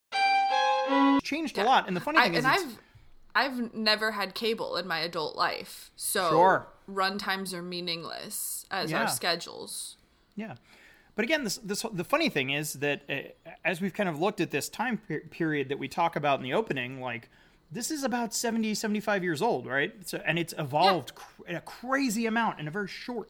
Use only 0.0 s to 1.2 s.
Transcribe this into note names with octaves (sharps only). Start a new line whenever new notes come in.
G5
C5 G#5
C#4 B4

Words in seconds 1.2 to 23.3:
changed a lot. And the funny I, thing is, and I've I've never had cable in my adult life, so Sure. run times are meaningless as Yeah. our schedules. Yeah. But again, this, this the funny thing is that uh, as we've kind of looked at this time per- period that we talk about in the opening, like this is about 70, 75 years old, right? So, and it's evolved cr- a crazy amount in a very short